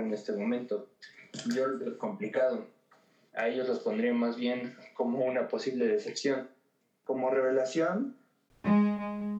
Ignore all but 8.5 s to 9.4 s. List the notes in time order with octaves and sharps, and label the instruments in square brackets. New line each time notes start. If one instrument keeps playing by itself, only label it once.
[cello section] G#3
G#3